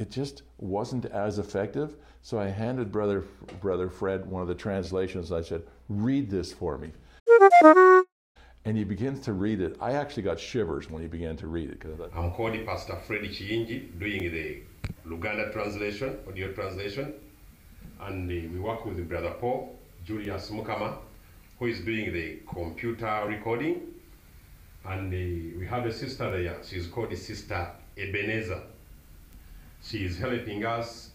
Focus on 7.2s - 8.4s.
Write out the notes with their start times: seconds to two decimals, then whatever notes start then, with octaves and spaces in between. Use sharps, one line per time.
7.28 A#4
7.39 G4
7.51 F5
7.63 D#4
7.74 F#4